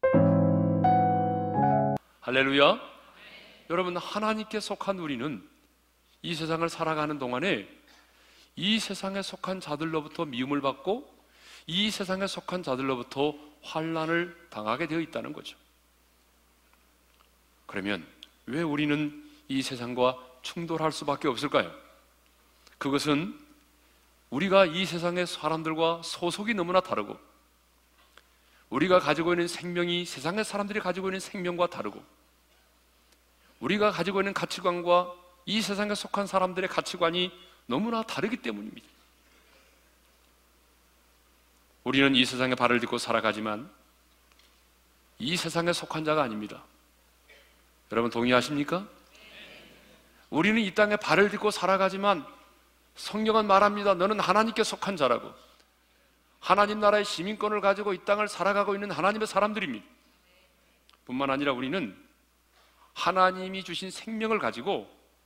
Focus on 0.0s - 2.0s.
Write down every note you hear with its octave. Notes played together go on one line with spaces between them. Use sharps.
C5
G#2 E3 C4 E4 C#5
F#5
C#3 G#3 C#4 G#5
F#5
E5
F#5